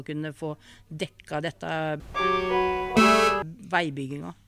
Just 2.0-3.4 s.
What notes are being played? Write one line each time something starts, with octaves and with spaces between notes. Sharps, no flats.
F#3 G4 C#5 D6
F#4 B4
G3 A3 G#4 E6